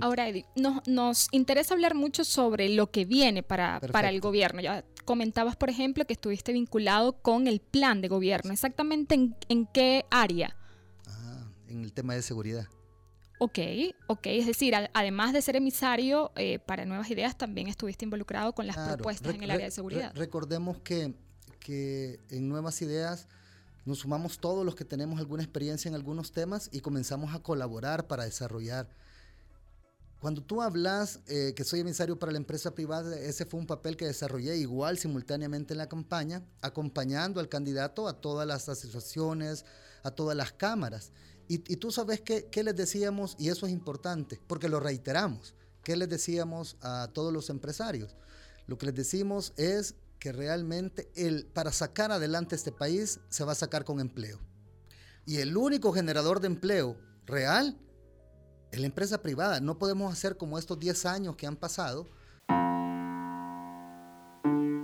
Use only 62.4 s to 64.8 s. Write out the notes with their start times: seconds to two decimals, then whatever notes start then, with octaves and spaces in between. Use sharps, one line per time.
62.49 F2
64.44 D3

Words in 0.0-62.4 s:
Ahora, Eddie, nos, nos interesa hablar mucho sobre lo que viene para, para el gobierno. Ya comentabas, por ejemplo, que estuviste vinculado con el plan de gobierno. ¿Exactamente en, qué área? Ah, en el tema de seguridad. Ok, ok, es decir, además de ser emisario eh, para Nuevas Ideas, también estuviste involucrado con las propuestas en el área de seguridad. recordemos que, que en Nuevas Ideas nos sumamos todos los que tenemos alguna experiencia en algunos temas y comenzamos a colaborar para desarrollar. Cuando tú hablas eh, que soy emisario para la empresa privada, ese fue un papel que desarrollé igual simultáneamente en la campaña, acompañando al candidato a todas las asociaciones, a todas las cámaras. Y, tú sabes qué, qué les decíamos, y eso es importante, porque lo reiteramos, ¿qué les decíamos a todos los empresarios? Lo que les decimos es que realmente el, para sacar adelante este país se va a sacar con empleo. Y el único generador de empleo real es la empresa privada. No podemos hacer como estos 10 años que han pasado,